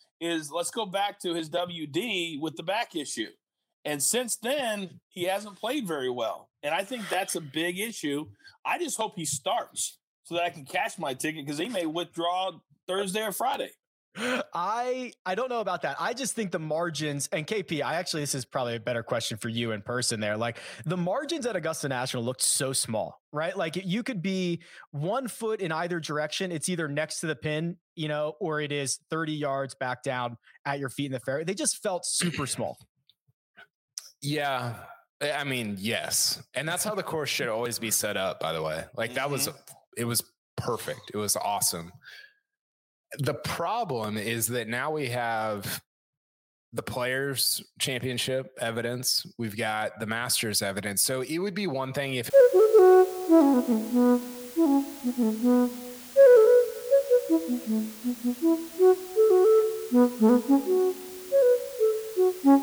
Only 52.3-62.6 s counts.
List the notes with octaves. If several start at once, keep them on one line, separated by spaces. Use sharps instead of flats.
C#5
B4
F#4
A4
A4
F#4
E4
C#4
B3
B3
A3
B3
E4
C#4
B3
B3
A3
B3
C#5
B4
A4
B4
C#5
B4
E4
B3
A3
B3
B3
E4
F#4
A4
F#4
A4
B3
A3
B3
C#4
F#4
C#5
B4
A4
F#4
C#4